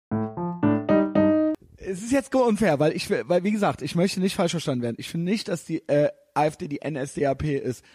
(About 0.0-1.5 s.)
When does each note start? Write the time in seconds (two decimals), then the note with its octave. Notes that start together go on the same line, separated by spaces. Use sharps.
0.12 A2
0.37 F3
0.63 A2 D4
0.89 G3 D#4
1.15 G2 D#4